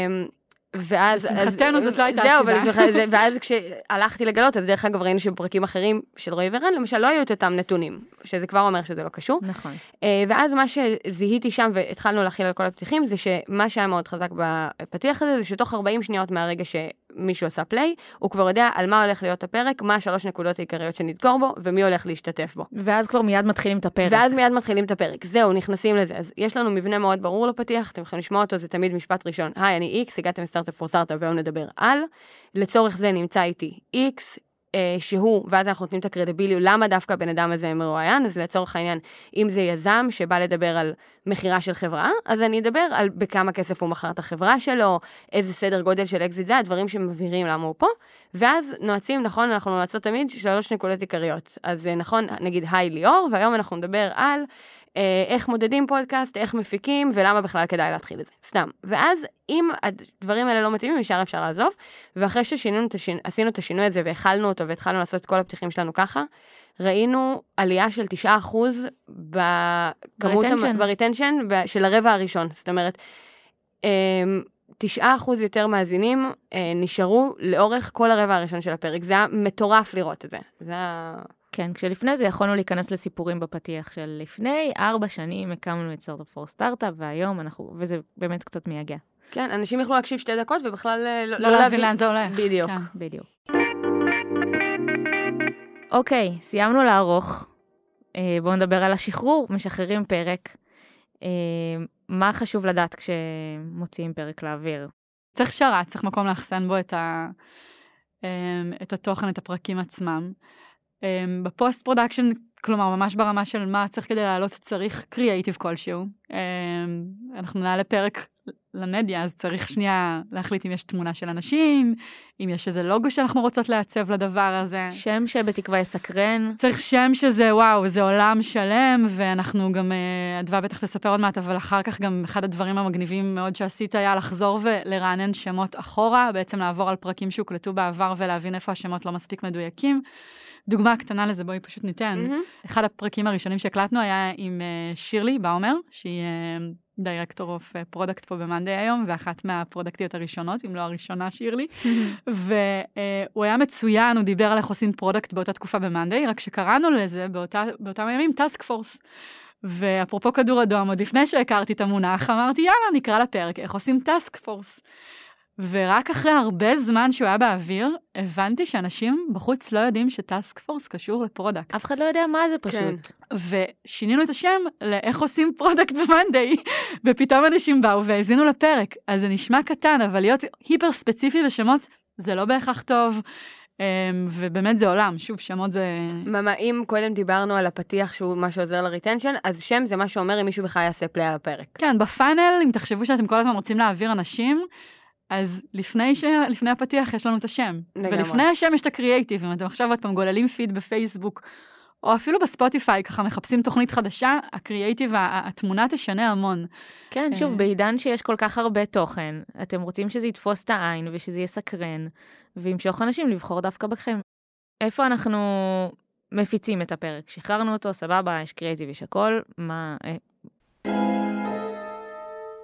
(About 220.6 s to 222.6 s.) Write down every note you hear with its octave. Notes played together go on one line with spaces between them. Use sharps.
G#3 C4 E4 B4 F5 G#5
A4 D#5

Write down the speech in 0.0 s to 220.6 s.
ואז... לשמחתנו זאת לא הייתה זהו, הסיבה. אבל לשמח- זה- ואז כשהלכתי לגלות, אז דרך אגב ראינו שבפרקים אחרים של רועי וערן, למשל לא היו את אותם נתונים, שזה כבר אומר שזה לא קשור. נכון. אה, ואז מה שזיהיתי שם והתחלנו להחיל על כל הפתיחים זה שמה שהיה מאוד חזק בפתיח הזה זה שתוך 40 שניות מהרגע שמישהו עשה פליי הוא כבר יודע על מה הולך להיות הפרק מה השלוש נקודות העיקריות שנדקור בו ומי הולך להשתתף בו. ואז כבר מיד מתחילים את הפרק. ואז מיד מתחילים את הפרק זהו נכנסים לזה אז יש לנו מבנה מאוד ברור לפתיח אתם יכולים לשמוע אותו זה תמיד משפט ראשון היי אני איקס הגעתם לסטארט-אפ פור סטארט-אפ והיום נדבר על לצורך זה נמצא איתי איקס. אה, שהוא ואז אנחנו נותנים את הקרדיביליות למה דווקא הבן אדם הזה מרואיין? אז לצורך העניין אם זה יזם שבא לדבר על מכירה של חברה אז אני אדבר על בכמה כסף הוא מכר את החברה שלו איזה סדר גודל של אקזיט זה הדברים שמבהירים למה הוא פה. ואז נועצים נכון אנחנו נועצות תמיד שלוש נקודות עיקריות. אז אה, נכון נגיד היי ליאור והיום אנחנו נדבר על איך מודדים פודקאסט, איך מפיקים ולמה בכלל כדאי להתחיל את זה, סתם. ואז אם הדברים האלה לא מתאימים, ישר אפשר לעזוב, ואחרי ששינינו את השינוי, עשינו את השינוי הזה והחלנו אותו והתחלנו לעשות את כל הפתיחים שלנו ככה, ראינו עלייה של 9% בכמות, בריטנשן. של הרבע הראשון, זאת אומרת, אמ, 9% יותר מאזינים אה, נשארו לאורך כל הרבע הראשון של הפרק, זה היה מטורף לראות את זה, זה היה... כן, כשלפני זה יכולנו להיכנס לסיפורים בפתיח של לפני ארבע שנים הקמנו את Startup for Startup, והיום אנחנו, וזה באמת קצת מייגע. כן, אנשים יכלו להקשיב שתי דקות ובכלל אה, לא, לא להבין לאן זה הולך. בדיוק. כן. בדיוק. אוקיי, סיימנו לערוך. אה, בואו נדבר על השחרור, משחררים פרק. אה, מה חשוב לדעת כשמוציאים פרק לאוויר? צריך שרת, צריך מקום לאחסן בו את, ה, את התוכן, את הפרקים עצמם. אמ, ב post production, כלומר ממש ברמה של מה צריך כדי לעלות, צריך קריאייטיב כלשהו. אמ, אנחנו נעלה פרק למדיה, אז צריך שנייה להחליט אם יש תמונה של אנשים, אם יש איזה לוגו שאנחנו רוצות לעצב לדבר הזה. שם שבתקווה יסקרן. צריך שם שזה וואו זה עולם שלם ואנחנו גם אדווה בטח תספר עוד מעט אבל אחר כך גם אחד הדברים המגניבים מאוד שעשית היה לחזור ולרענן שמות אחורה בעצם לעבור על פרקים שהוקלטו בעבר ולהבין איפה השמות לא מספיק מדויקים. דוגמה קטנה לזה בואי פשוט ניתן מהמם. אחד הפרקים הראשונים שהקלטנו היה עם אה, שירלי באומר שהיא director of product פה במאנדיי היום ואחת מהפרודקטיות הראשונות אם לא הראשונה שירלי. והוא היה מצוין, הוא דיבר על איך עושים product באותה תקופה במאנדיי, רק שקראנו לזה באותה, באותם הימים task force. ואפרופו כדור אדום, עוד לפני שהכרתי את המונח, אמרתי יאללה נקרא לפרק איך עושים task force. ורק אחרי הרבה זמן שהוא היה באוויר, הבנתי שאנשים בחוץ לא יודעים ש task force קשור ל product. אף אחד לא יודע מה זה כן. פשוט. ושינינו את השם לאיך עושים product במאנדיי, ופתאום אנשים באו והאזינו לפרק. אז זה נשמע קטן, אבל להיות hyper ספציפי בשמות זה לא בהכרח טוב, אמ, ובאמת זה עולם, שוב, שמות זה... ממש, אם קודם דיברנו על הפתיח שהוא מה שעוזר ל retention, אז שם זה מה שאומר אם מישהו בכלל יעשה play על הפרק. כן, ב funnel, אם תחשבו שאתם כל הזמן רוצים להעביר אנשים, אז לפני, ש... לפני הפתיח יש לנו את השם. לגמרי. ולפני השם יש את הקריאייטיב, אם אתם עכשיו עוד פעם גוללים פיד בפייסבוק, או אפילו בספוטיפיי, ככה מחפשים תוכנית חדשה, הקריאייטיב, התמונה משנה המון. כן, אה. שוב, בעידן שיש כל כך הרבה תוכן, אתם רוצים שזה יתפוס את העין ושזה יסקרן, וימשוך אנשים לבחור דווקא בכם. איפה אנחנו מפיצים את הפרק? שחררנו אותו, סבבה, יש קריאיטיב, יש הכל, מה אה,